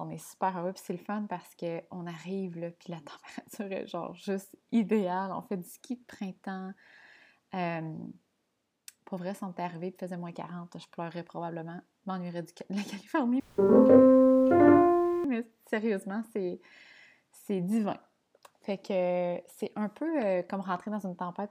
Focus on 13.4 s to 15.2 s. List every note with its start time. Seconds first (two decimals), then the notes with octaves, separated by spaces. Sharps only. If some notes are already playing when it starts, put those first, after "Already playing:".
13.58 G3
13.69 A3
13.73 C4
13.89 C4
14.51 F4
14.60 D4
14.68 F4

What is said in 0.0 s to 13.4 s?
On est super heureux. C'est le fun parce qu'on arrive, là, puis la température est genre juste idéale. On fait du ski de printemps. Euh, pour vrai, si on était faisait moins 40, je pleurerais probablement m'ennuierais de la Californie,